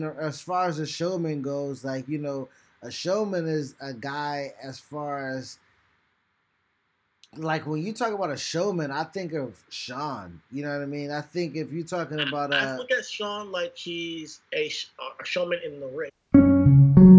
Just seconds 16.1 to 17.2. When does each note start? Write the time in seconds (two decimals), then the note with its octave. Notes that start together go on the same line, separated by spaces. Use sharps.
16.34 F#2 C#4
16.65 C#3
16.97 F#3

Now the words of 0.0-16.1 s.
As far as a showman goes, like you know, a showman is a guy. As far as like when you talk about a showman, I think of Shawn. You know what I mean? I think if you're talking about I uh, look at Shawn like he's a, a showman in the ring.